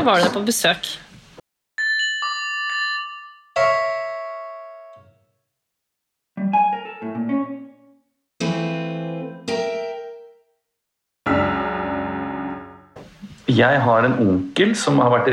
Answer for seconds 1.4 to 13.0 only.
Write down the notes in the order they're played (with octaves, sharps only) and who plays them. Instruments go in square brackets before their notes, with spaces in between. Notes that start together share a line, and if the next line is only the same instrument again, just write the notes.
[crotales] A6
F#7
D6
A6
[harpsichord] A#4 C#5 E5 F5
[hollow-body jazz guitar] G3
G#5
A#4
A4
A2
A#2
C#4
[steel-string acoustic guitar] E3 A3 C4 F4 B4
A#4 E5 G5
[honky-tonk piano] C#2 F#2 D4 E6 F6 B6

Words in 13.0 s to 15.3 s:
Jeg har en onkel som har vært